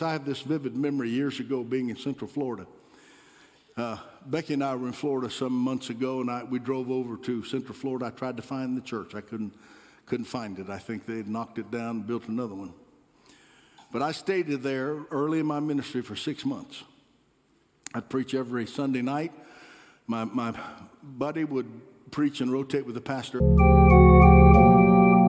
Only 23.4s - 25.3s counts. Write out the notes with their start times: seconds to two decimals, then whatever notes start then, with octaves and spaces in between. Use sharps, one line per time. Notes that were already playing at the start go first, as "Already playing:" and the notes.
Already playing: D2 C#3 F3
23.58 G4 G5
23.90 F#4 F#5
24.22 G4 G5
24.54 B2 F#3 A#3 G4 G5